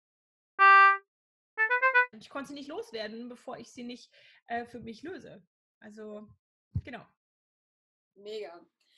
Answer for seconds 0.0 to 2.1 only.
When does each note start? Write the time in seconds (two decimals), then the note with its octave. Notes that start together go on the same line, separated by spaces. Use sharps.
0.60 G4
1.58 A4
1.70 B4
1.82 C5
1.94 B4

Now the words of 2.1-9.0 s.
Und ich konnte sie nicht loswerden, bevor ich sie nicht äh, für mich löse. Also, genau. Mega.